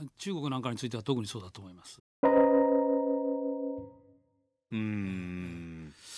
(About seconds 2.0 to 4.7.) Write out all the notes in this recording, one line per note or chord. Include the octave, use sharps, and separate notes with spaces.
C#4 B4 C5 D#5 A#5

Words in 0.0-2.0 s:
中国なんかについては特にそうだと思います。